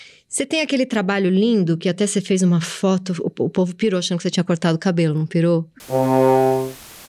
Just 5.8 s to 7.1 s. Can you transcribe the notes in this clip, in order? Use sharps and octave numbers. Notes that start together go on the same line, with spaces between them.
C3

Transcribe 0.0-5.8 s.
Você tem aquele trabalho lindo que até você fez uma foto, o, o povo pirou achando que você tinha cortado o cabelo, não pirou?